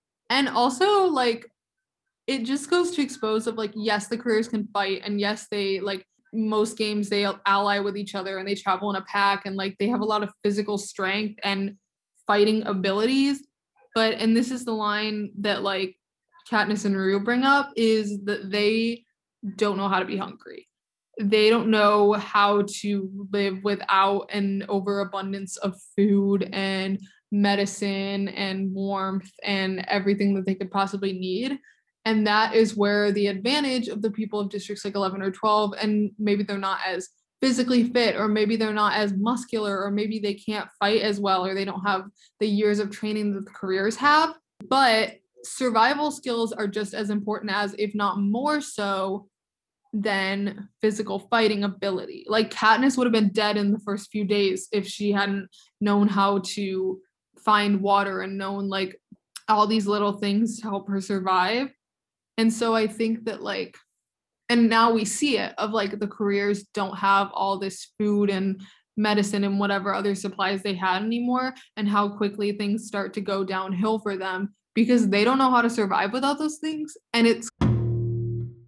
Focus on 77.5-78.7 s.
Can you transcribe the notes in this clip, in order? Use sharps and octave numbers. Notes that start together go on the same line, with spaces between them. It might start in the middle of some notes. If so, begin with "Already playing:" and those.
D#1 F4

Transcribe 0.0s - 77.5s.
And also like it just goes to expose of like yes the careers can fight and yes they like most games they ally with each other and they travel in a pack and like they have a lot of physical strength and fighting abilities but and this is the line that like Katniss and Rue bring up is that they don't know how to be hungry they don't know how to live without an overabundance of food and medicine and warmth and everything that they could possibly need and that is where the advantage of the people of districts like 11 or 12, and maybe they're not as physically fit, or maybe they're not as muscular, or maybe they can't fight as well, or they don't have the years of training that the careers have. But survival skills are just as important as, if not more so, than physical fighting ability. Like Katniss would have been dead in the first few days if she hadn't known how to find water and known like all these little things to help her survive. And so I think that like and now we see it of like the careers don't have all this food and medicine and whatever other supplies they had anymore and how quickly things start to go downhill for them because they don't know how to survive without those things and it